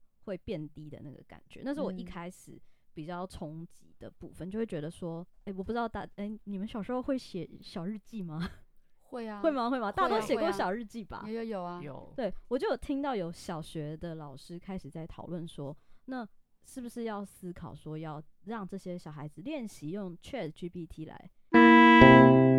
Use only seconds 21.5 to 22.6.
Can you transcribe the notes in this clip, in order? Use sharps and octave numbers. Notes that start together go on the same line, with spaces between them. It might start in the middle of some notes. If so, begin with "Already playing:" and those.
A#3 E4
C3